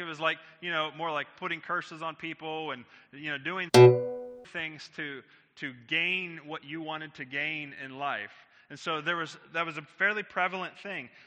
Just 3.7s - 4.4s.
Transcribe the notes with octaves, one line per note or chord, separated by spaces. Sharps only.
B2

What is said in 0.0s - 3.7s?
It was like, you know, more like putting curses on people and, you know, doing